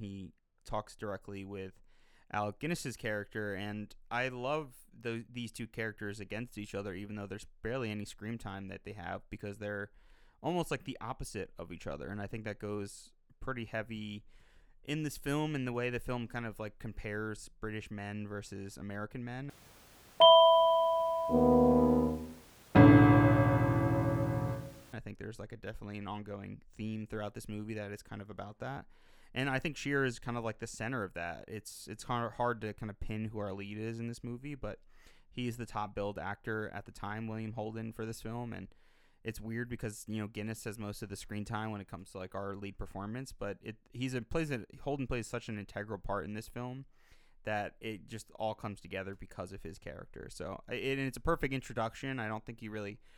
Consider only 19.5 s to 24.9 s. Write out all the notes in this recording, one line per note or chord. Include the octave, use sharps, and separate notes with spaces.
E5 B5 G7
D#2 B3
E1 A1 D3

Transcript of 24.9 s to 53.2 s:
I think there's like a definitely an ongoing theme throughout this movie that is kind of about that. And I think Shears is kind of like the center of that. It's it's hard hard to kind of pin who our lead is in this movie, but he's the top billed actor at the time, William Holden, for this film, and it's weird because you know Guinness has most of the screen time when it comes to like our lead performance, but it he's a plays a, Holden plays such an integral part in this film that it just all comes together because of his character. So it, it's a perfect introduction. I don't think you really